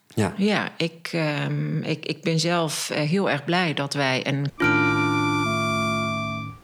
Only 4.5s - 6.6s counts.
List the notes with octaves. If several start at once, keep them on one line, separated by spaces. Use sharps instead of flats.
A2 D#3 C#4 D4 F4 D6 F6 D7
D4
A3